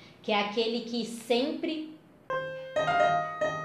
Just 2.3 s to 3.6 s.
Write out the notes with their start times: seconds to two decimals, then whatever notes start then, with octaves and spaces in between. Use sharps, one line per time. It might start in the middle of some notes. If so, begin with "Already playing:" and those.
Already playing: C5
2.76 D#5
2.87 F5
3.00 D#5
3.41 D#5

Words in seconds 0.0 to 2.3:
que é aquele que sempre